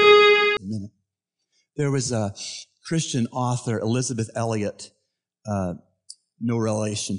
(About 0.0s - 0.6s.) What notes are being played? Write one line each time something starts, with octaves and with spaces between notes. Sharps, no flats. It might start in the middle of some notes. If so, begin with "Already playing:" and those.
Already playing: G#4